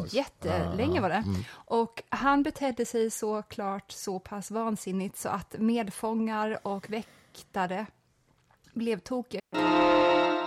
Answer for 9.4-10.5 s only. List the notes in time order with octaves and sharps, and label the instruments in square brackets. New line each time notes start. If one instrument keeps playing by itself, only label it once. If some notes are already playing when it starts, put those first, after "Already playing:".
[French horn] F3 [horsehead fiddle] D#4 [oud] G#4 C5 [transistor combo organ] E5 F5 A#5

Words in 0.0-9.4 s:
Ja, jättelänge var det. Mm. Och han betedde sig så klart så pass vansinnigt så att medfångar och väktare blev tokiga